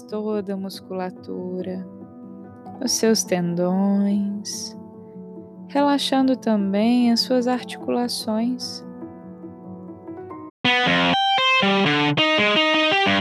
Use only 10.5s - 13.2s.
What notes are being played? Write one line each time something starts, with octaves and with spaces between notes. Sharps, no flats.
B3
F2
G5
C5
G3
D3
D#4
G#3
D#4
D#4
G4
G2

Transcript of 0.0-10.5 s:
toda a musculatura, os seus tendões, relaxando também as suas articulações.